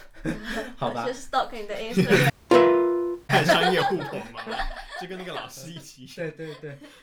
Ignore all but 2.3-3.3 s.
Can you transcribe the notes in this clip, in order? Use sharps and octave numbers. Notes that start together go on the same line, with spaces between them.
F4 A#4 B4 E5